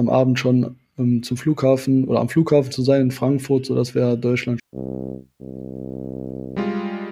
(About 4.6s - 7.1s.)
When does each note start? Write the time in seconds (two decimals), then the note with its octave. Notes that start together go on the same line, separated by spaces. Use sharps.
4.73 C2
5.41 C2
6.56 G3 G#3 F4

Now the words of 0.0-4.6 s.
am Abend schon ähm, zum Flughafen oder am Flughafen zu sein in Frankfurt, sodass wir Deutschland